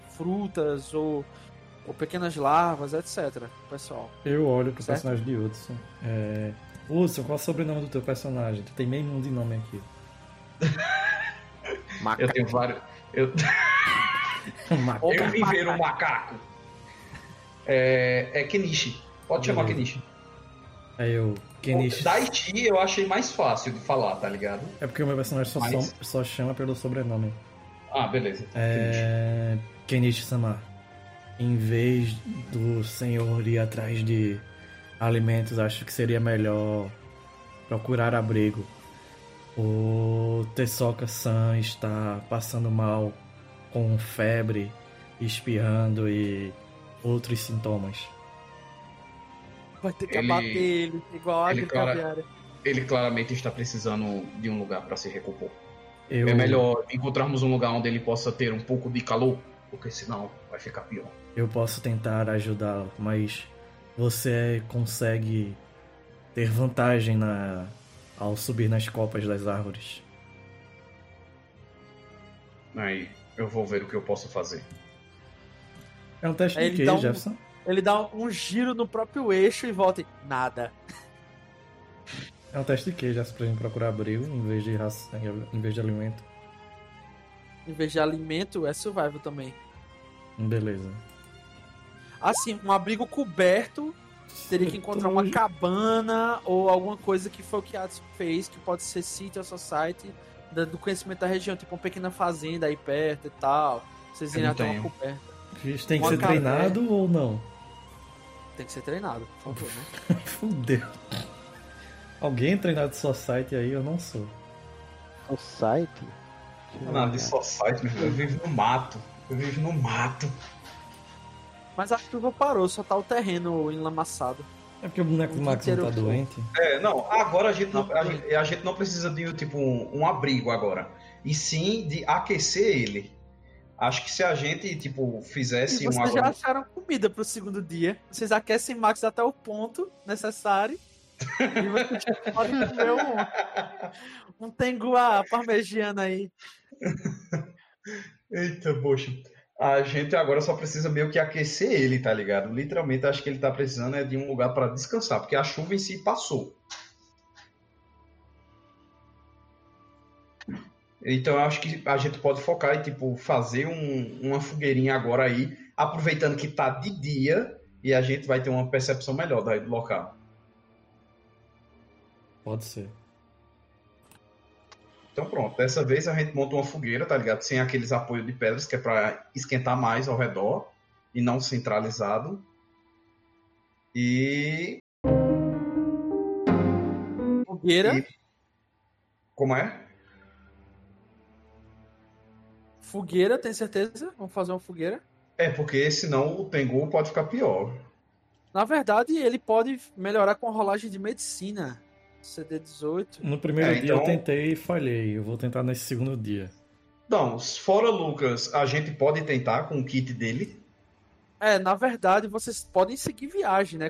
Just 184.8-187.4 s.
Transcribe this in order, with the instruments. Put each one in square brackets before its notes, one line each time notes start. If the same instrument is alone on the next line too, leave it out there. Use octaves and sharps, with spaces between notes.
[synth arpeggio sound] D2 C3 D#3 [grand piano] C4
[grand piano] D#4
D4
D#4
G4
[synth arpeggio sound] G2 F3 G#3 C4 [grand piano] F4
[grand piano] D4
B3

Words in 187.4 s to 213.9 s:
Fogueira. e- Como é? Fogueira, tem certeza? Vamos fazer uma fogueira? É, porque senão o Tengu pode ficar pior. Na verdade, ele pode melhorar com a rolagem de medicina. CD18. No primeiro É, dia eu então- tentei e falhei. Eu vou tentar nesse segundo dia. Então, fora Lucas, a gente pode tentar com o kit dele. É, na verdade, vocês podem seguir viagem, né?